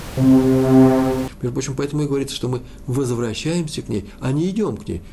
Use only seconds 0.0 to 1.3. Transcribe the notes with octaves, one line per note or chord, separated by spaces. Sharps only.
C3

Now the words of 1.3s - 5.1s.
Между прочим, поэтому и говорится, что мы возвращаемся к ней, а не идем к ней.